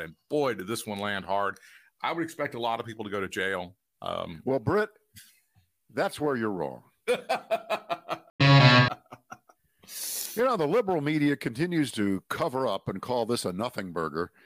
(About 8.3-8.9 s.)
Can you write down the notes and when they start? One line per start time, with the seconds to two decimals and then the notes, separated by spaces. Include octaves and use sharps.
8.41 C#3
8.60 B2